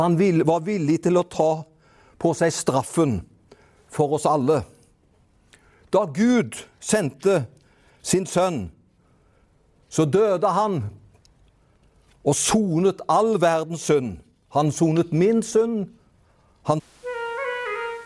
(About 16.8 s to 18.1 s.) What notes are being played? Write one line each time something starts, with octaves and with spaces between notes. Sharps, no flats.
B4
A#4
C#5
B4
G#4
A#4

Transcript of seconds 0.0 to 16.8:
han var villig til å ta på seg straffen for oss alle. Da Gud sendte sin sønn, så døde han og sonet all verdens synd. Han sonet min synd, han